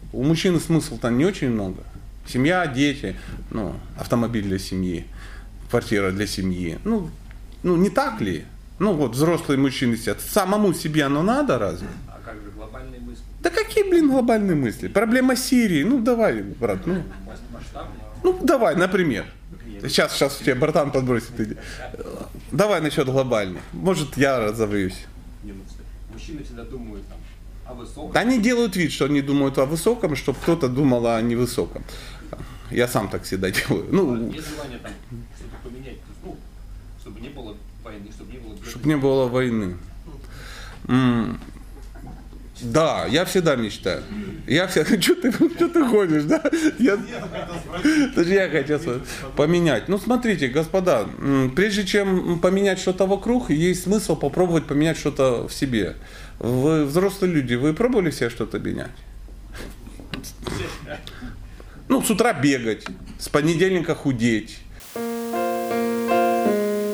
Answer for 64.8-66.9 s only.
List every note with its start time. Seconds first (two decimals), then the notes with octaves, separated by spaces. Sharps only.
64.96 A#3
65.33 F4 C5
65.71 A#3
66.08 F4 C5
66.46 G#3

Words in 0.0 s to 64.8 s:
У мужчины смысл-то не очень много. Семья, дети, ну, автомобиль для семьи, квартира для семьи. Ну, ну не так ли? Ну вот взрослые мужчины сидят. Самому себе оно надо разве? А как же глобальные мысли? Да какие, блин, глобальные мысли? Проблема Сирии. Ну давай, брат, ну. Ну давай, например. Сейчас, сейчас тебе братан подбросит. Давай насчет глобальных. Может, я разовьюсь. Мужчины всегда думают там, о высоком. Да они делают вид, что они думают о высоком, чтобы кто-то думал о невысоком. Я сам так всегда делаю. Ну, Есть желание там что-то поменять, ну, чтобы не было войны, чтобы не было... чтобы не было войны. Да, я всегда мечтаю. Я всегда... Что ты, что ты ходишь, да? Я... Даже я хотел поменять. Ну, смотрите, господа, прежде чем поменять что-то вокруг, есть смысл попробовать поменять что-то в себе. Вы взрослые люди, вы пробовали себе что-то менять? Ну, с утра бегать, с понедельника худеть,